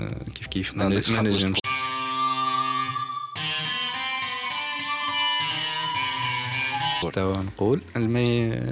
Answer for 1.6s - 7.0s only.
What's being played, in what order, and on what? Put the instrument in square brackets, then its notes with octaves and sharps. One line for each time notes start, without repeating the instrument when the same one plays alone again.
[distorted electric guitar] C3 [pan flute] D6
[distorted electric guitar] D#3 [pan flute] C6
[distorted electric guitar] B3
C4
B3
D4
D4
[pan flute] D6
C6
[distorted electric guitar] D4 [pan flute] B5
[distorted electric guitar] D3
D#3
C3
B2
C3
[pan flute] G#5
[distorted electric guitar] D#3 [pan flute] B5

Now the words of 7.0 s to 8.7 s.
توا نقول المي